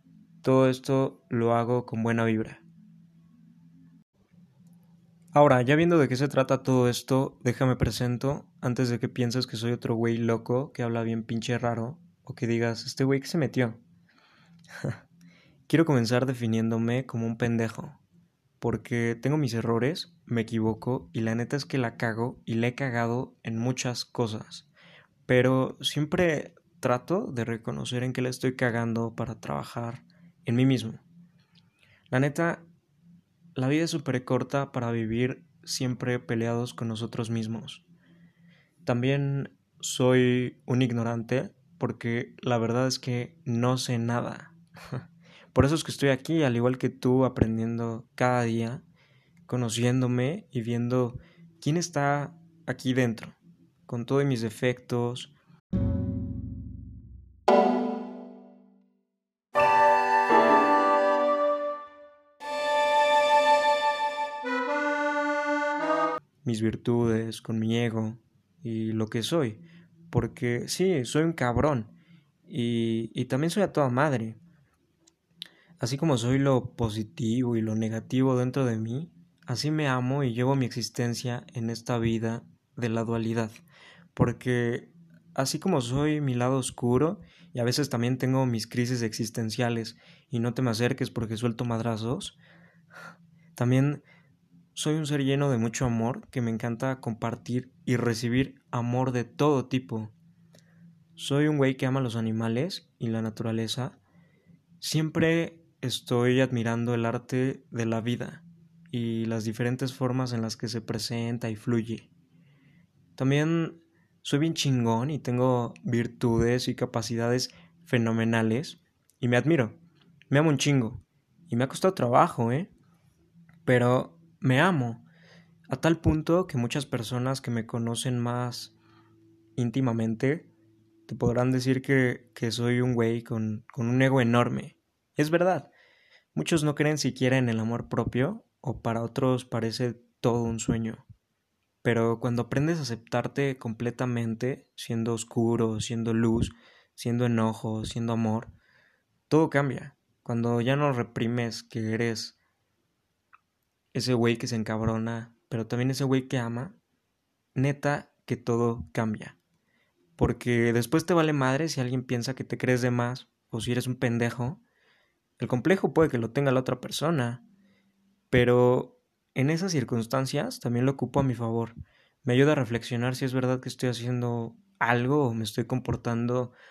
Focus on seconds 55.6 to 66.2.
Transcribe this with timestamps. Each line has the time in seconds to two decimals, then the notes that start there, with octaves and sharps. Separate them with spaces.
55.73 B1 F2 A2 F#3
57.48 G3 A3 B3
59.55 B3 G4 D5 A5 B5 D6 E7
60.29 A#3 E4 G#4 D5
60.48 D4
62.46 D5 A5
64.45 C4 B4
64.67 D4
65.79 E3 D#4